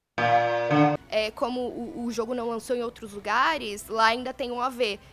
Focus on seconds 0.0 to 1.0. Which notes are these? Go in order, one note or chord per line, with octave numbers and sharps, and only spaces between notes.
A#2
D3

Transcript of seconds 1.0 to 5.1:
é, como o, o jogo não lançou em outros lugares, lá ainda tem um OV.